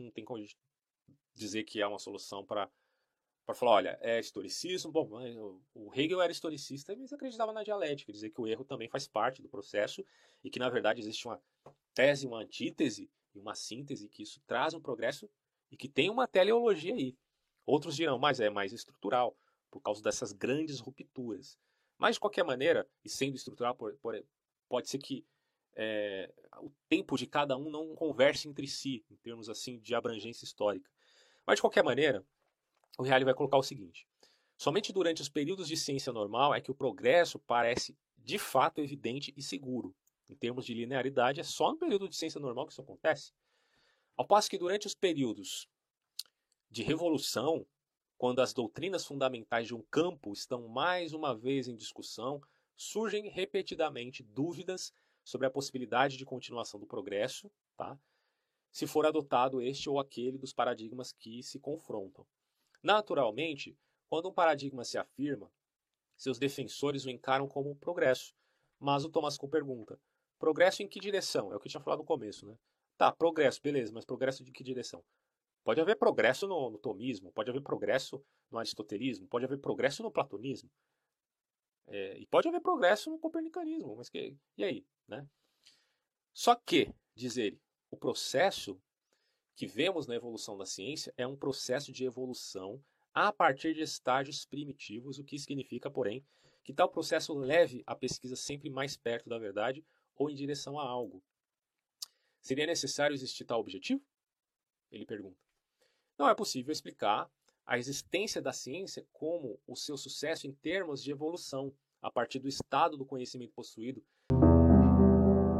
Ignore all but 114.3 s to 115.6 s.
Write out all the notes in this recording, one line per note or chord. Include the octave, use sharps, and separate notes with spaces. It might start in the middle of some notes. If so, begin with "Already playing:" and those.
Already playing: E2 C3
E2
C2
G3
G3